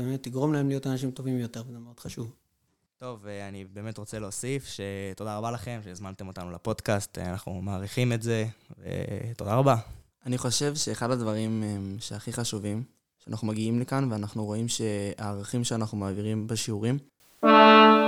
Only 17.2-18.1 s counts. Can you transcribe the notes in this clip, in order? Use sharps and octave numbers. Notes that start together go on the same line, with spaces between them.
A3 D4